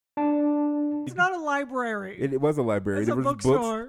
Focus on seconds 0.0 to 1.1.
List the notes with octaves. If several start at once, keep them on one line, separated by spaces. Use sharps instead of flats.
D4 A5